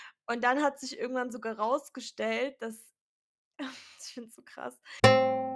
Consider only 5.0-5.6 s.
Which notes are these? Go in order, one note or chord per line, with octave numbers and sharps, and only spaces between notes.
C4